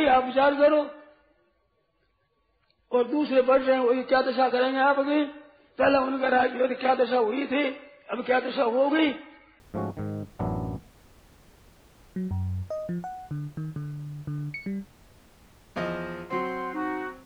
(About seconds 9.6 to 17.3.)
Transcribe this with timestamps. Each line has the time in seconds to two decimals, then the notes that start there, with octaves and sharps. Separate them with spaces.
9.74 G#2 F3 A3 C#4 F#4
9.97 G#2 D#3
10.39 A1 F#2 F#3 B3 D4 E4
12.16 F#3
12.31 F#2
12.70 D#5
12.89 F3
13.04 F#5
13.31 D3
13.57 D#3
13.76 D3
14.27 D3
14.54 C#7
14.66 G3
15.76 E2 F3 D#5
16.30 F#3 C4 C5 F#5 C6
16.74 D#4 F#4